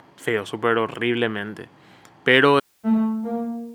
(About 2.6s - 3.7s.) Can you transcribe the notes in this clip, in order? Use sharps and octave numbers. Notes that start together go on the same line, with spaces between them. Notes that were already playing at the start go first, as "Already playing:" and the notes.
A3
A#3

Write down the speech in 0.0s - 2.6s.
feo, súper horriblemente. Pero